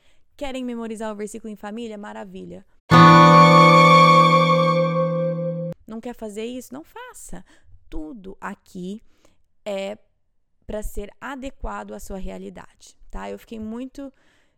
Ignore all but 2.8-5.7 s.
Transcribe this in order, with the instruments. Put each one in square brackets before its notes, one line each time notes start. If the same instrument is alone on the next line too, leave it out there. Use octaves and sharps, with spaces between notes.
[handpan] E3 [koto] B3 D4 [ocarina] C5 [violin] C#6 D6